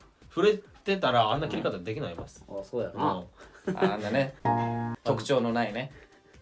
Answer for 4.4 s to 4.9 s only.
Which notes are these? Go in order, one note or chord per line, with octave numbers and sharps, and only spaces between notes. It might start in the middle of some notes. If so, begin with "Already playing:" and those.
A#2 G#5 A#5